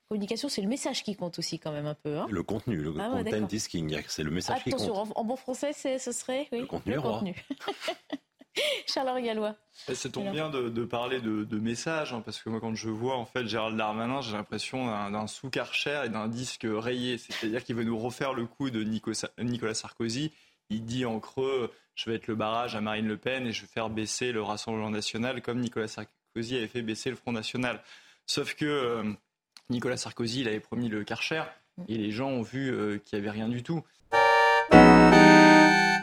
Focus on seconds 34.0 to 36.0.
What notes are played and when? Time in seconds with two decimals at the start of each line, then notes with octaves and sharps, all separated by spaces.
34.13 A#4 C#5 D5 G5 G#5
34.71 A#1 G#3 B3 C#4 D#4 F#4 B5 E6
35.11 E3 G3 D#4 F#5 G5 A5 G7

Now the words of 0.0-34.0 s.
Communication, c'est le message qui compte aussi quand même un peu. Hein. le contenu, le ah content c'est le message qui compte. Attention, en, bon français, ce serait le contenu. Le contenu. Charles Gallois. Ça tombe bien de, parler de, de messages, hein, parce que moi, quand je vois en fait Gérald Darmanin, j'ai l'impression d'un sous-karcher et d'un disque rayé. C'est-à-dire qu'il veut nous refaire le coup de Nicolas Sarkozy. Il dit en creux Je vais être le barrage à Marine Le Pen et je vais faire baisser le Rassemblement national comme Nicolas Sarkozy avait fait baisser le Front national. Sauf que euh, Nicolas Sarkozy, il avait promis le karcher et les gens ont vu euh, qu'il n'y avait rien du tout.